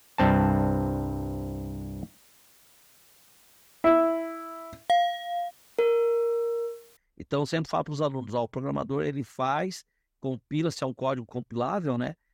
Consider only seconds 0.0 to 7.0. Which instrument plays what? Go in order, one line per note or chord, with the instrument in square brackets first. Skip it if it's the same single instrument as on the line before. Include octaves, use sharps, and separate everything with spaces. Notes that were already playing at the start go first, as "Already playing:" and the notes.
[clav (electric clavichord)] C2 G2 C4 A5
[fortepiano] E4
[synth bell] F5
[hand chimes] A#4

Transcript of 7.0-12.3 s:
Então eu sempre falo para os alunos, ó, o programador ele faz, compila, se é um código compilável, né?